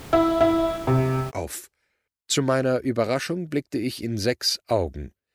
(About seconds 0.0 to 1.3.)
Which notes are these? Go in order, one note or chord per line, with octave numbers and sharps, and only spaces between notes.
E4
E4
C3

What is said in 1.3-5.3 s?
auf. Zu meiner Überraschung blickte ich in sechs Augen.